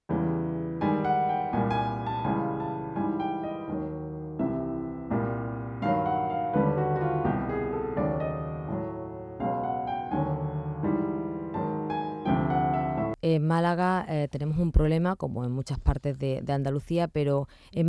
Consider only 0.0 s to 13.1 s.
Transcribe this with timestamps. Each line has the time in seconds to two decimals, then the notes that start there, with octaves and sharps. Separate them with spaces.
0.09 E2 C#3 E3 G3
0.81 G#2 D#3 G3 G#5
1.04 F#5
1.29 G5
1.53 C2 A#2 G3 G#5
1.71 G#5
2.06 A5
2.24 C#2 C#3 E3 G3 G#5
2.60 A5
2.96 G#2 E3 G3 G#5
3.20 G5
3.43 D#5
3.68 D#2 D#3 F#3
4.39 C2 C3 E3 E5
5.10 C2 A#2 G3
5.82 G2 D#3 F#3 F5
6.06 F#5
6.30 F5
6.53 D#2 D3 G3 B4
6.77 F#4
6.96 F#4
7.01 F4
7.25 C2 B2 G3 G4
7.49 G#4
7.73 A4
7.96 D#2 C#3 F#3 D5
8.20 D#5
8.68 A2 F#3
9.40 C#2 B2 F#3 F5
9.64 F#5
9.87 G5
10.11 D#2 D3 F#3 G#5
10.83 G#2 E3 G3
11.54 G#2 D#3 F#3 A5
11.90 G#5
12.25 D2 C3 F3 G5
12.50 F#5
12.74 E5
12.97 A2 E5